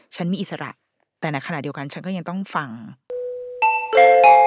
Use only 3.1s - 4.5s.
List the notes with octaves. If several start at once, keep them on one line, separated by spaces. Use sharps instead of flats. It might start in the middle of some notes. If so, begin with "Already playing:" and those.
Already playing: B4
A5
A4 C5 F5
G#5